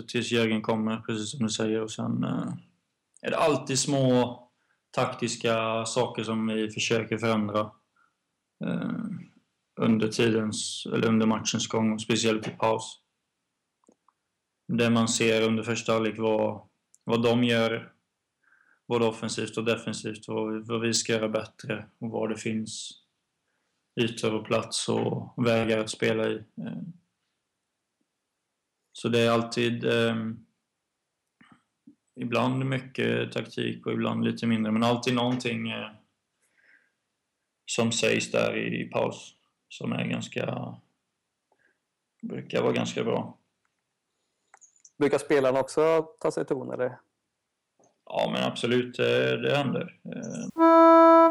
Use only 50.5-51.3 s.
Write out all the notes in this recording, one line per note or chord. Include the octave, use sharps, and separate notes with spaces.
E4